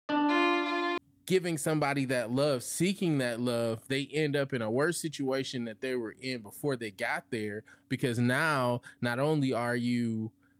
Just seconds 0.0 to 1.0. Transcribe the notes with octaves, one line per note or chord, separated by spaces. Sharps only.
D4 D5
F4
F4